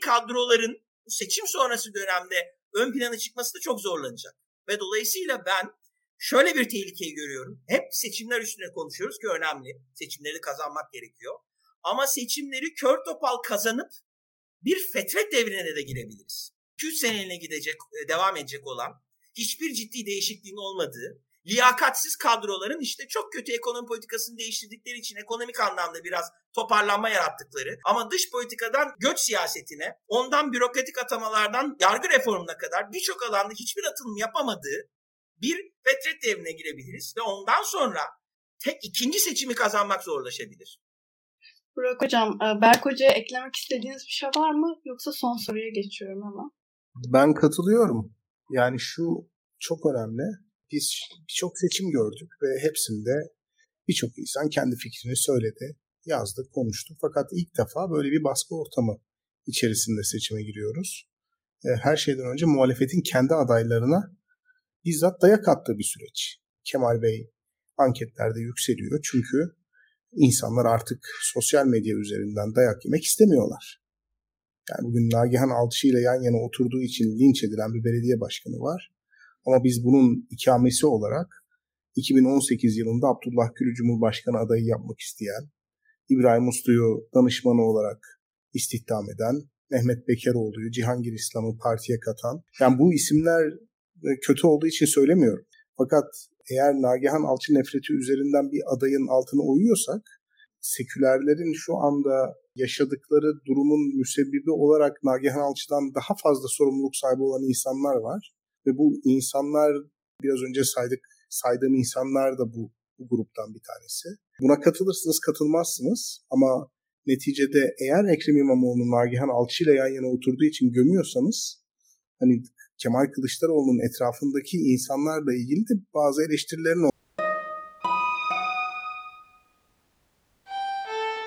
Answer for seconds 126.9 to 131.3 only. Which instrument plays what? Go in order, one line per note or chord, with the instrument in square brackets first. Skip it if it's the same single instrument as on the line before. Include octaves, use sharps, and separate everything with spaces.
[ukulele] D#5
[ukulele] B5 [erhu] D#6
[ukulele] F#5
[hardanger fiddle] G5
A4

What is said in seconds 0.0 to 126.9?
kadroların bu seçim sonrası dönemde ön plana çıkması da çok zorlanacak. Ve dolayısıyla ben şöyle bir tehlikeyi görüyorum. Hep seçimler üstüne konuşuyoruz ki önemli. Seçimleri kazanmak gerekiyor. Ama seçimleri kör topal kazanıp bir fetret devrine de girebiliriz. 200 seneline gidecek, e, devam edecek olan, hiçbir ciddi değişikliğin olmadığı, liyakatsiz kadroların işte çok kötü ekonomi politikasını değiştirdikleri için ekonomik anlamda biraz toparlanma yarattıkları ama dış politikadan göç siyasetine, ondan bürokratik atamalardan yargı reformuna kadar birçok alanda hiçbir atılım yapamadığı bir fetret devrine girebiliriz ve ondan sonra tek ikinci seçimi kazanmak zorlaşabilir. Burak Hocam, e, Berk Hoca'ya eklemek istediğiniz bir şey var mı? Yoksa son soruya geçiyorum ama. Ben katılıyorum. Yani şu çok önemli biz birçok seçim gördük ve hepsinde birçok insan kendi fikrini söyledi, yazdı, konuştu. Fakat ilk defa böyle bir baskı ortamı içerisinde seçime giriyoruz. E, her şeyden önce muhalefetin kendi adaylarına bizzat dayak attığı bir süreç. Kemal Bey anketlerde yükseliyor çünkü insanlar artık sosyal medya üzerinden dayak yemek istemiyorlar. Yani bugün Nagihan Alçı ile yan yana oturduğu için linç edilen bir belediye başkanı var. Ama biz bunun ikamesi olarak 2018 yılında Abdullah Gül'ü Cumhurbaşkanı adayı yapmak isteyen, İbrahim Uslu'yu danışmanı olarak istihdam eden, Mehmet Bekeroğlu'yu, Cihangir İslam'ı partiye katan. Yani bu isimler e, kötü olduğu için söylemiyorum. Fakat eğer Nagihan Alçı nefreti üzerinden bir adayın altına uyuyorsak, sekülerlerin şu anda yaşadıkları durumun müsebbibi olarak Nagihan Alçı'dan daha fazla sorumluluk sahibi olan insanlar var. Ve bu insanlar biraz önce saydık saydığım insanlar da bu, bu gruptan bir tanesi. Buna katılırsınız katılmazsınız ama neticede eğer Ekrem İmamoğlu Nagihan Alçı ile yan yana oturduğu için gömüyorsanız hani Kemal Kılıçdaroğlu'nun etrafındaki insanlarla ilgili de bazı eleştirilerin